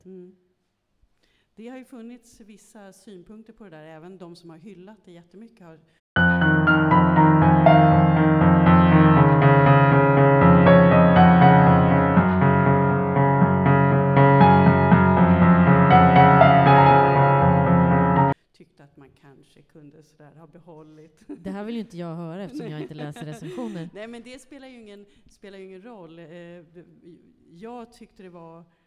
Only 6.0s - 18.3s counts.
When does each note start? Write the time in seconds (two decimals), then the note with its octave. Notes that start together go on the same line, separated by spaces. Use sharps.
6.16 F2 F#6
6.41 D#3 F#6
6.67 D#3 F6
6.91 F2 B5
7.16 D#3 A#5
7.41 F2 G#5
7.66 D#3 F5
7.92 F2
8.16 D#3
8.41 F2
8.66 F2
8.91 D#3
9.17 C#3
9.42 C#3
9.66 C#3
9.92 C#3
10.17 C#3
10.41 F2
10.66 F2 C#5
10.91 F2 D#5
11.16 F2 F#5
11.41 C#3 F#5
11.66 F2
11.91 C#3
12.17 F#2
12.41 C#3
12.66 C#3
12.91 C#3
13.16 C#3
13.41 F#2
13.66 C#3
13.92 C#3
14.16 C#3
14.41 F#2 G#5
14.66 F#2
14.92 F#2
15.17 F2
15.41 F2
15.67 C#3
15.90 F2 F#5
16.16 C#3 F#5
16.41 C#3 F5
16.66 C#3 G#5
16.76 A#5
16.86 C#3 G#5
17.16 C#3
17.42 F2
17.66 F2
17.91 C#3
18.16 C#3 A#5